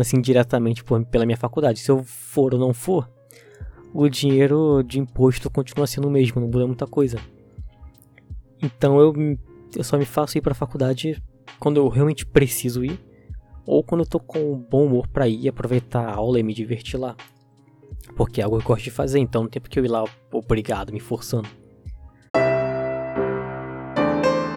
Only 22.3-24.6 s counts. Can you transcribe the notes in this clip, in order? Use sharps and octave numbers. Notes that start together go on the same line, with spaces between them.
C2 C3 G3 C4 E5
C2 C3 G3 C4
E2 D3 A3 C4 D5
C5